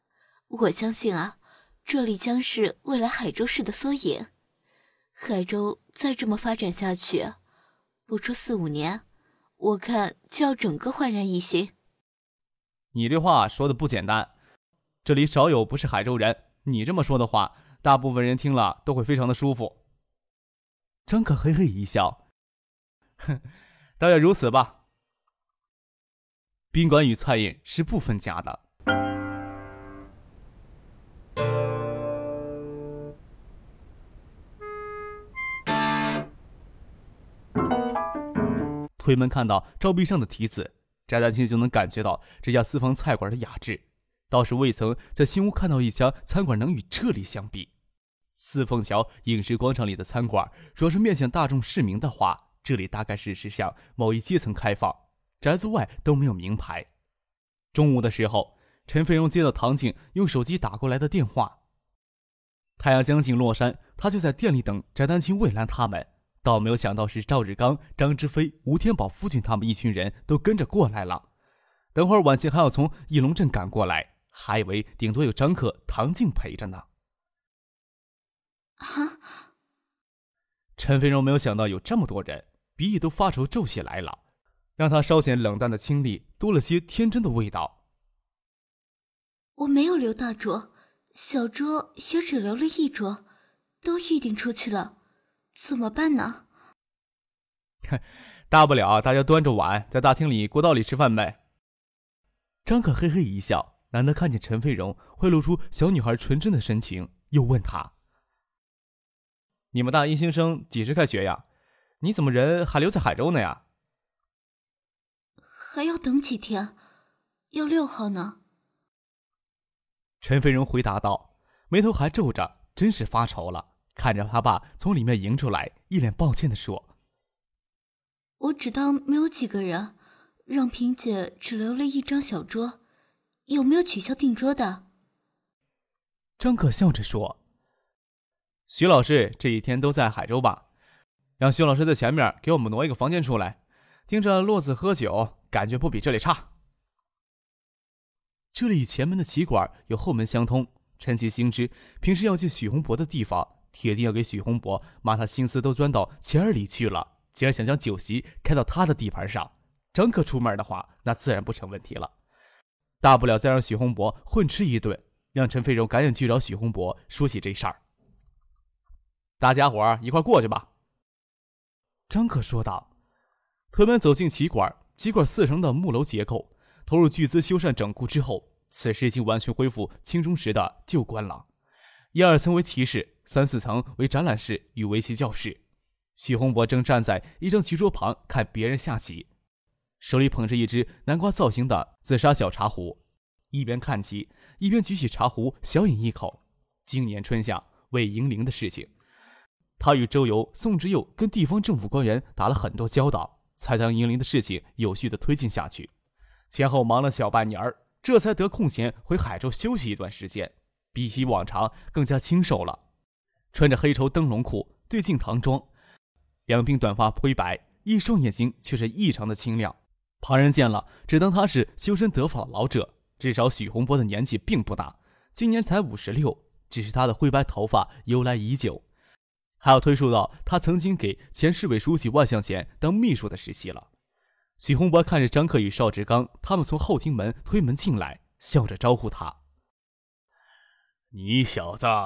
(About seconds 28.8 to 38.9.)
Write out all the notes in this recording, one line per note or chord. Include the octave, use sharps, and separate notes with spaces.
G2 C4 E5 G5 F6 G7
A#2 D3 C4
G#4
C6
D3 A3 A5
B1 F2 E3 F#4 C6 E6
A#3 B3 D#5 F#5
E5 G#5 B5 D6
D4
E2 A2 C3 E3 G#3
D3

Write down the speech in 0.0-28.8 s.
我相信啊，这里将是未来海州市的缩影。海州再这么发展下去，不出四五年，我看就要整个焕然一新。你这话说的不简单，这里少有不是海州人。你这么说的话，大部分人听了都会非常的舒服。张可嘿嘿一笑，哼。大约如此吧。宾馆与餐饮是不分家的。